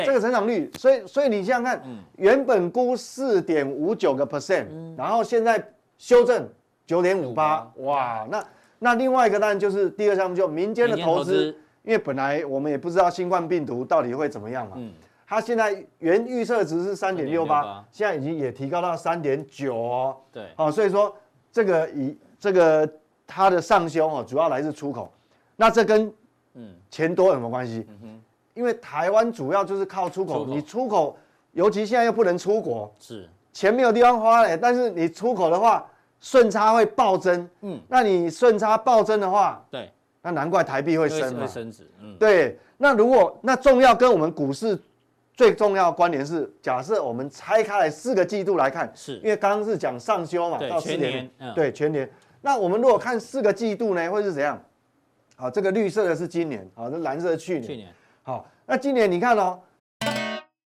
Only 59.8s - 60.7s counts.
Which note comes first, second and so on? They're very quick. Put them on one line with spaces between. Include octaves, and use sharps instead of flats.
A3 D4 F#4 D#4